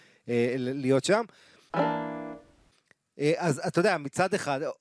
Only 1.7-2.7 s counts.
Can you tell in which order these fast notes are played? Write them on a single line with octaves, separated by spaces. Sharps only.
E3 G3 D4 A#3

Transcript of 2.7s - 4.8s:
אה, אז אתה יודע, מצד אחד,